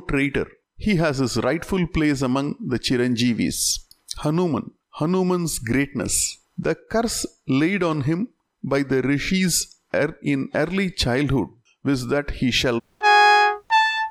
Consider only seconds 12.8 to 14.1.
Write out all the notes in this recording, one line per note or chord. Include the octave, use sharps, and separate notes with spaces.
F#4 G#4 G#5
A5